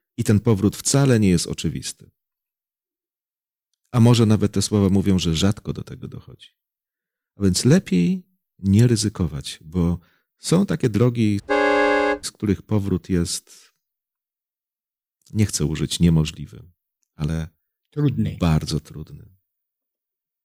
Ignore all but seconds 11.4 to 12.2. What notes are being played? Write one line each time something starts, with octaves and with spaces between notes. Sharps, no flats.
D4 G#4 C5 C#5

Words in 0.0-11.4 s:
i ten powrót wcale nie jest oczywisty. A może nawet te słowa mówią, że rzadko do tego dochodzi. A więc lepiej nie ryzykować, bo są takie drogi,